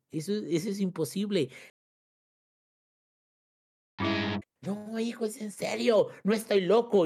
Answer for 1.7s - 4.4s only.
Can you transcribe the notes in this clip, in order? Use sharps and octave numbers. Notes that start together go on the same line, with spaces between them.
G2 G#3 C#4 E4 E5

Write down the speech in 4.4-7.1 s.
No, hijo, es en serio. No estoy loco.